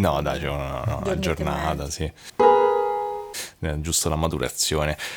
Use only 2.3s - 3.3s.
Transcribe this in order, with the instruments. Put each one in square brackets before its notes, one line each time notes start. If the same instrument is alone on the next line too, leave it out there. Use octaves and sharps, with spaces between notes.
[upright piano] G#4 [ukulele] A#4 B4